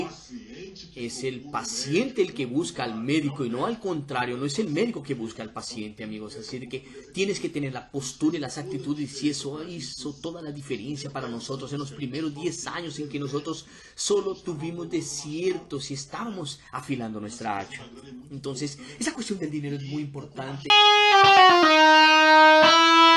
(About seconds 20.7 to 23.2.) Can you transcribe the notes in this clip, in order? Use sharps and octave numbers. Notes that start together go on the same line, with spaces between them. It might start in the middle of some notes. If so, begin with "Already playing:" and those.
Already playing: G#4
G4
G4
F#4
F4
D#4
E4